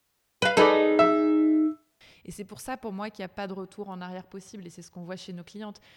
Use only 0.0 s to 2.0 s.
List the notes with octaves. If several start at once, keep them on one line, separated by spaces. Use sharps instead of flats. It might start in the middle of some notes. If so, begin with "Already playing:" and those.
B4 F5
D#4 G#4 A4 B4 D5
E5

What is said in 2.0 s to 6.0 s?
Et c'est pour ça, pour moi, qu'il n'y a pas de retour en arrière possible. Et c'est ce qu'on voit chez nos clientes.